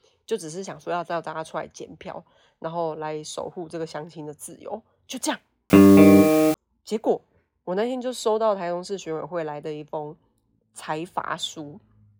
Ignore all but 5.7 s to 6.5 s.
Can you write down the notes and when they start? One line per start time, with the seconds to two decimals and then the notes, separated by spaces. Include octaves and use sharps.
5.73 G2
5.97 D#3